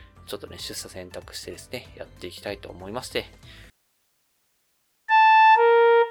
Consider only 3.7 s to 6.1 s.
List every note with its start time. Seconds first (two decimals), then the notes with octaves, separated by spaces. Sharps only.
5.09 A5
5.56 A#4